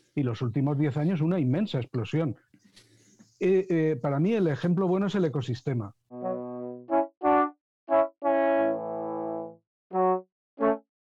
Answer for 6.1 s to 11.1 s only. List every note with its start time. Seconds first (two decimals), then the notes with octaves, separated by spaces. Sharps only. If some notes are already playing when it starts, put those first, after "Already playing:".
Already playing: B2
6.23 F#3
6.89 C#4 E4
7.23 D4 F#4
7.90 C#4 E4
8.24 C#4 E4
8.57 A2 E3
9.92 F#3
10.60 A3 C#4